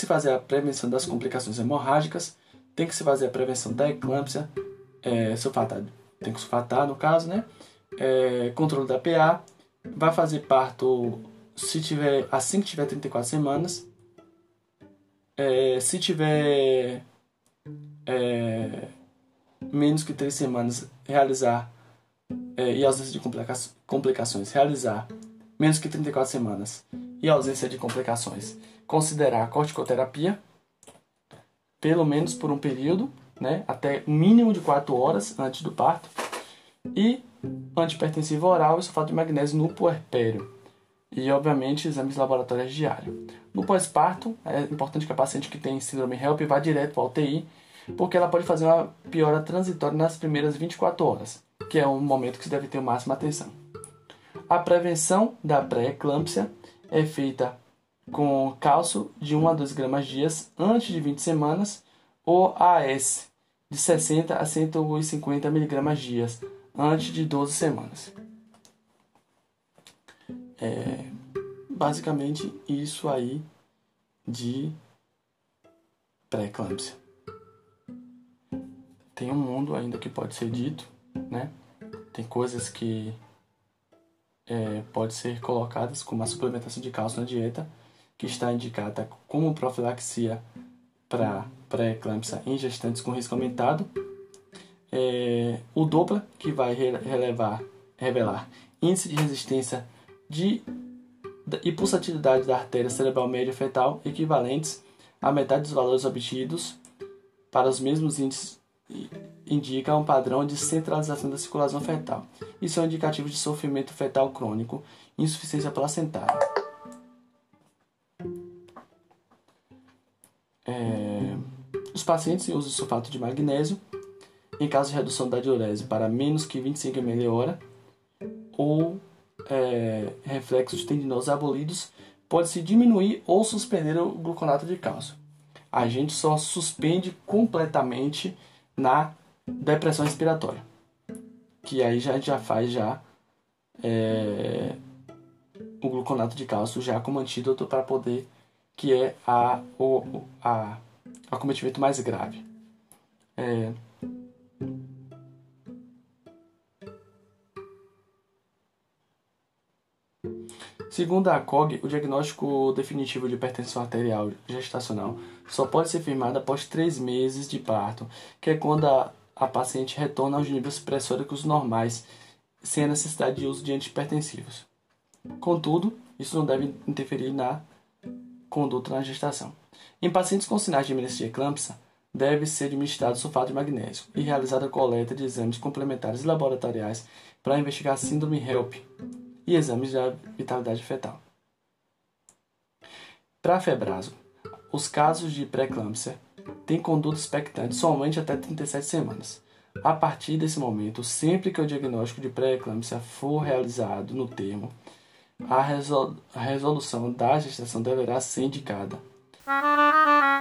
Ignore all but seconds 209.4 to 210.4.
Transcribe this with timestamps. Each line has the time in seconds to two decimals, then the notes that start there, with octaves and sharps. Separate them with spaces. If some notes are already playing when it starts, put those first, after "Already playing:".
209.48 C#4
209.62 D4
209.76 D4
209.92 D#4
210.06 D4
210.21 C#4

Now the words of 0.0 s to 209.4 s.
se fazer a prevenção das complicações hemorrágicas, tem que se fazer a prevenção da eclâmpsia é, sulfatada. Tem que sulfatar, no caso, né? É, controle da PA. Vai fazer parto se tiver assim que tiver 34 semanas. É, se tiver é, menos que 3 semanas, realizar é, e ausência de complica complicações, realizar menos que 34 semanas e ausência de complicações, considerar a corticoterapia pelo menos por um período, né, até mínimo de 4 horas antes do parto, e antipertensivo oral e sulfato de magnésio no puerpério. E, obviamente, exames laboratórios diários. No pós-parto, é importante que a paciente que tem síndrome HELP vá direto para a UTI, porque ela pode fazer uma piora transitória nas primeiras 24 horas, que é um momento que se deve ter o máximo atenção. A prevenção da pré-eclâmpsia é feita com cálcio de 1 a 2 gramas dias antes de 20 semanas ou AS de 60 a 150 miligramas dias antes de 12 semanas. É basicamente isso aí de pré-eclâmpsia. Tem um mundo ainda que pode ser dito, né? Tem coisas que é, pode ser colocadas como a suplementação de cálcio na dieta, que está indicada como profilaxia para pré-eclâmpsia em gestantes com risco aumentado. É, o Doppler, que vai relevar, revelar índice de resistência de, e pulsatilidade da artéria cerebral média fetal equivalentes a metade dos valores obtidos para os mesmos índices indica um padrão de centralização da circulação fetal. Isso é um indicativo de sofrimento fetal crônico insuficiência placentária. É... Os pacientes usam sulfato de magnésio em caso de redução da diurese para menos que 25 ml hora ou é, reflexos tendinosos abolidos, pode-se diminuir ou suspender o gluconato de cálcio. A gente só suspende completamente na depressão respiratória, que aí já já faz já é, o gluconato de cálcio já como antídoto para poder que é a o a acometimento mais grave. É, Segundo a COG, o diagnóstico definitivo de hipertensão arterial gestacional só pode ser firmado após três meses de parto, que é quando a, a paciente retorna aos níveis pressóricos normais, sem a necessidade de uso de antihipertensivos. Contudo, isso não deve interferir na conduta na gestação. Em pacientes com sinais de de eclâmpsia, deve ser administrado sulfato de magnésio e realizada a coleta de exames complementares laboratoriais para investigar a síndrome HELP e exames de vitalidade fetal. Para febrazo, os casos de pré-eclâmpsia têm conduta expectante somente até 37 semanas. A partir desse momento, sempre que o diagnóstico de pré-eclâmpsia for realizado no termo, a resolução da gestação deverá ser indicada,